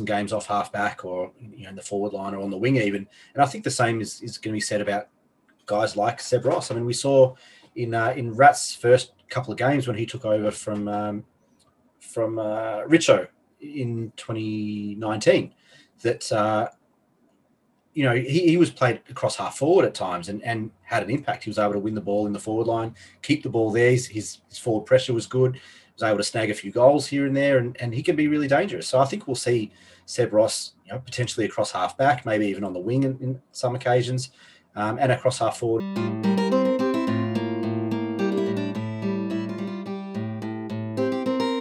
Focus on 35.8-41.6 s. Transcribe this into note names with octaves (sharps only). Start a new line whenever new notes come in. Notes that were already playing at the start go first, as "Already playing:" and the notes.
Already playing: G3
A2 F4
G3 A#4
A#4
C4 C5
A#4
C4 G4
E4
A2 F4
A#3
A2
A#3
G3 G4
D4
E4
A2
D4
A2 E4
G3
A2 E4
F4
G3
F4
G3 G4
A2
A2
A2
C4 G4
G4
C4 A#4
A#4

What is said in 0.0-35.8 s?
games off half back or you know in the forward line or on the wing even. And I think the same is, is going to be said about guys like Seb Ross. I mean, we saw in uh, in Rat's first couple of games when he took over from um, from uh, Richo in 2019 that uh, you know he, he was played across half forward at times and, and had an impact. He was able to win the ball in the forward line, keep the ball there. His, his, his forward pressure was good. He was able to snag a few goals here and there, and, and he can be really dangerous. So I think we'll see Seb Ross you know, potentially across half back, maybe even on the wing in, in some occasions, um, and across half forward